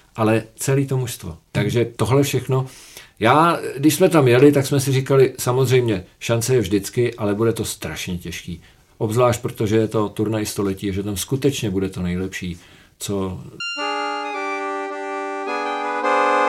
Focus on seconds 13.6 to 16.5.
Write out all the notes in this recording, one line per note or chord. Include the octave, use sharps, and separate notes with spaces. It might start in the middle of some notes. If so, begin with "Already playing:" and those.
Already playing: F6
D4 G#4
D#6
D4 G4 D6
D4 G4
B3 D4 G#4 G#5
G5
B4
B3 D4 G#4 C5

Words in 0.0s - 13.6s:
ale celý to mužstvo. Takže tohle všechno, já, když jsme tam jeli, tak jsme si říkali, samozřejmě, šance je vždycky, ale bude to strašně těžký. Obzvlášť, protože je to turnaj století, že tam skutečně bude to nejlepší co